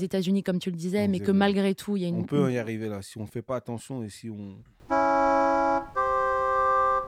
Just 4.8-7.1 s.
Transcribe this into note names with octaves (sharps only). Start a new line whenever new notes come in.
C#4 E4
G4 C5